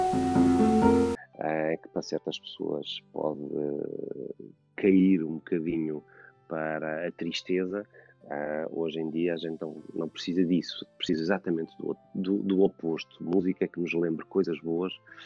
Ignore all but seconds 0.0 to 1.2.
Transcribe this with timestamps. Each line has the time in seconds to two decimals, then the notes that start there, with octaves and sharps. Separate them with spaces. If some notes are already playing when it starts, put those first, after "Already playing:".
Already playing: F#4
0.13 F2
0.35 F2
0.59 A3
0.82 F2 A#4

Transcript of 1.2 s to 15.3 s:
uh, que para certas pessoas pode uh, cair um bocadinho para a tristeza. Uh, hoje em dia a gente não, não precisa disso, precisa exatamente do, do, do, oposto. Música que nos lembre coisas boas